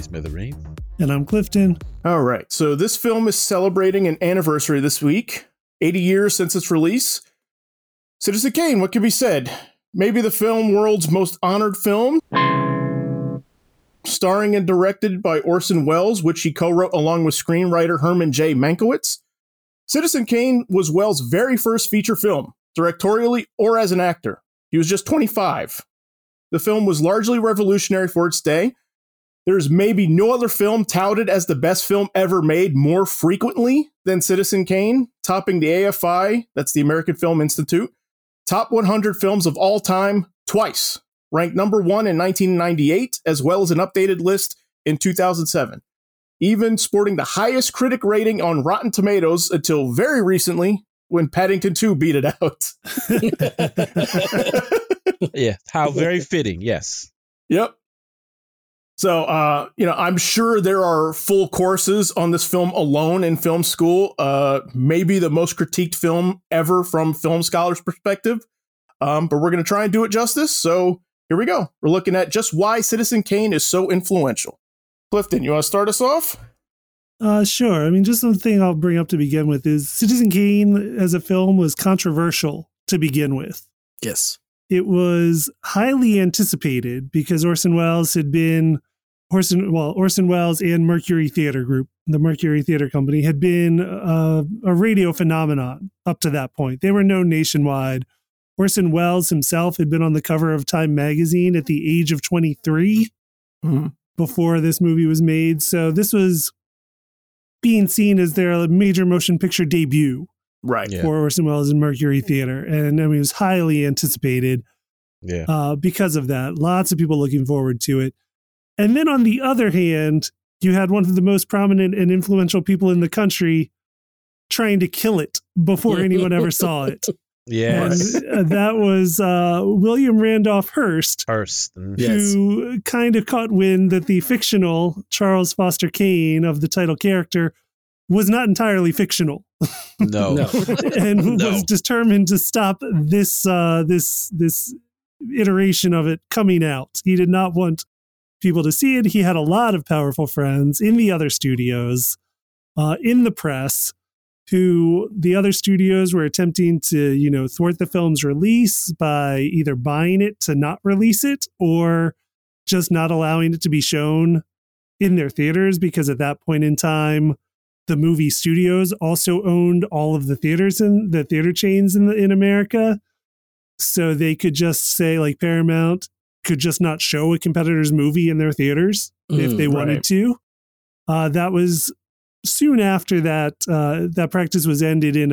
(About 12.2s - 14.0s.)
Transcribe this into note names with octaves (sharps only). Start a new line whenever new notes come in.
C2 C#3 E3 C6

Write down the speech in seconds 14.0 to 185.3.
starring and directed by Orson Welles, which he co wrote along with screenwriter Herman J. Mankiewicz. Citizen Kane was Welles' very first feature film, directorially or as an actor. He was just 25. The film was largely revolutionary for its day. There's maybe no other film touted as the best film ever made more frequently than Citizen Kane, topping the AFI, that's the American Film Institute, top 100 films of all time twice ranked number one in 1998, as well as an updated list in 2007. Even sporting the highest critic rating on Rotten Tomatoes until very recently when Paddington 2 beat it out. yeah, how very fitting, yes. Yep. So, uh, you know, I'm sure there are full courses on this film alone in film school. Uh, maybe the most critiqued film ever from film scholars' perspective. Um, but we're going to try and do it justice. So, here we go. We're looking at just why Citizen Kane is so influential. Clifton, you want to start us off? Uh, sure. I mean, just one thing I'll bring up to begin with is Citizen Kane as a film was controversial to begin with. Yes. It was highly anticipated because Orson Welles had been Orson well Orson Welles and Mercury Theater Group, the Mercury Theater Company, had been uh, a radio phenomenon up to that point. They were known nationwide Orson Welles himself had been on the cover of Time magazine at the age of 23 mm-hmm. before this movie was made. So this was being seen as their major motion picture debut. Right. For. Orson Welles in Mercury Theater. And I mean, it was highly anticipated yeah. Uh, because of that. Lots of people looking forward to it. And then on the other hand, you had one of the most prominent and influential people in the country trying to kill it before anyone ever saw it. Yes. Uh, that was uh, William Randolph Hearst. Hearst. Mm. Who yes. kind of caught wind that the fictional Charles Foster Kane of the title character was not entirely fictional. No. no. and no. was determined to stop this uh, this this iteration of it coming out. He did not want people to see it. He had a lot of powerful friends in the other studios, uh, in the press who the other studios were attempting to, you know, thwart the film's release by either buying it to not release it or just not allowing it to be shown in their theaters because at that point in time the movie studios also owned all of the theaters in the theater chains in the, in America so they could just say like Paramount could just not show a competitor's movie in their theaters mm, if they wanted right. to uh, that was soon after that, uh, that practice was ended in